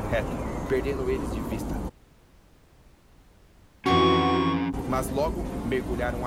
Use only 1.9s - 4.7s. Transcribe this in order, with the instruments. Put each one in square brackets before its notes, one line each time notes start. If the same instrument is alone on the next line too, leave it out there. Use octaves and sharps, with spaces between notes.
[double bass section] F2 E3 [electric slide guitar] C#4 G4 B4 [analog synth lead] F#4 [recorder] C#6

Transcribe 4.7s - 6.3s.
mas logo mergulharam